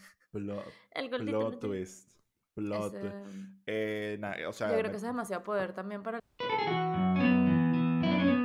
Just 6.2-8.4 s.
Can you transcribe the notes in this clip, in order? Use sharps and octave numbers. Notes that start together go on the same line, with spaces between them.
B4
A4
G#4
E3 F#4
F#2
C#4
F#2 B3
E3
E3
F#2 E4
D4
C#4
B3